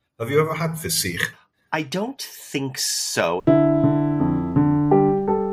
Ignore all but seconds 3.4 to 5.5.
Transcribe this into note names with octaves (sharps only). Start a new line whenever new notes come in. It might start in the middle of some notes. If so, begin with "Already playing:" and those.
D3 E4
D3
F2
D3
G3 G4
G3 A4